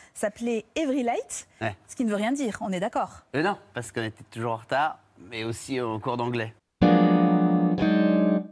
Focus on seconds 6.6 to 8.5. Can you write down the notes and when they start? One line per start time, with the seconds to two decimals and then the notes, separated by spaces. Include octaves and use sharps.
6.82 F3 F#3 G#3 A#3 B3 D4
7.78 F#3 G#3 D4 D#4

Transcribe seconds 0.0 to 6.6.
s'appelait Every Light, Ouais. ce qui ne veut rien dire, on est d'accord. Euh, non, parce qu'on était toujours en retard, mais aussi en cours d'anglais.